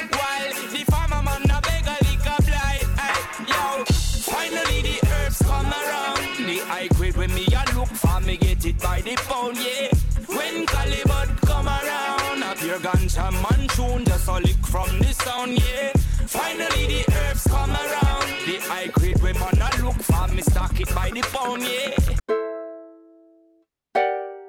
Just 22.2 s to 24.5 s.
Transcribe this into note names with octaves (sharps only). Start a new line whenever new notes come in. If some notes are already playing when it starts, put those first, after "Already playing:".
E4 A4 C5 E5
G4 A#4 D5 F#5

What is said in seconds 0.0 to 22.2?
While the farmer man a beg a up life. Hey, yo, finally the herbs come around. The high grade when me a look for me get it by the pound, yeah. When Calibut come around, a pure ganja man tune just a lick from the sound, yeah. Finally the herbs come around. The high grade when man a look for me stock it by the pound, yeah.